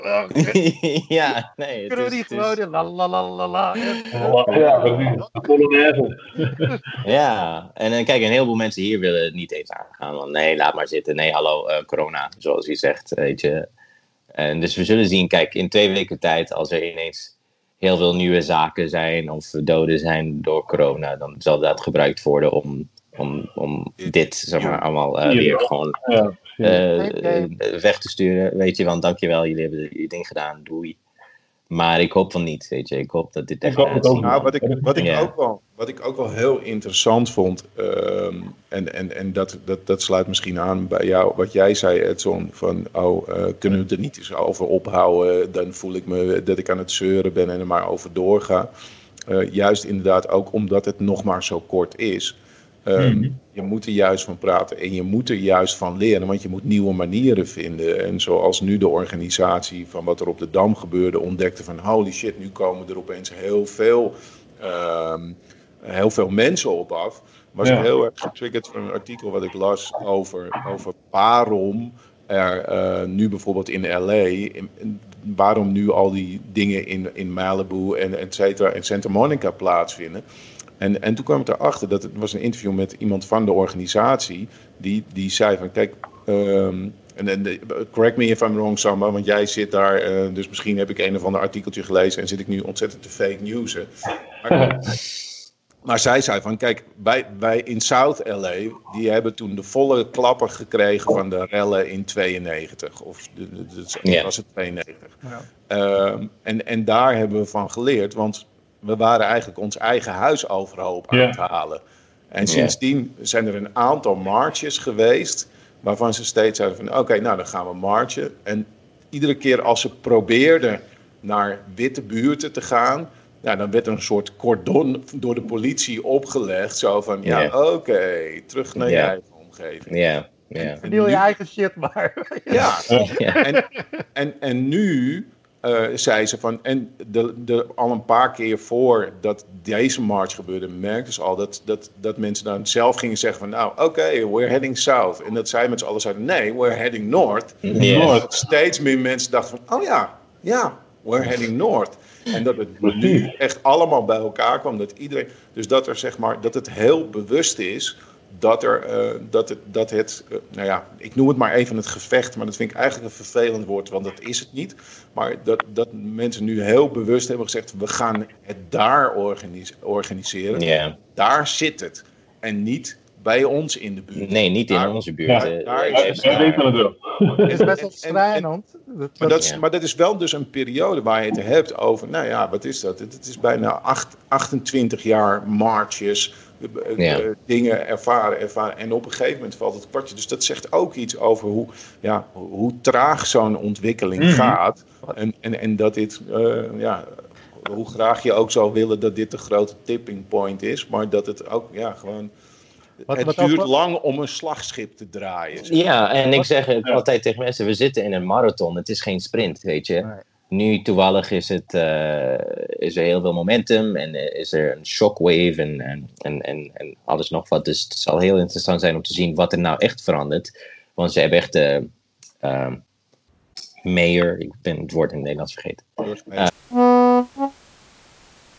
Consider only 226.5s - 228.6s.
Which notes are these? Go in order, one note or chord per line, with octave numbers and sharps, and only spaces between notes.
B3
C#4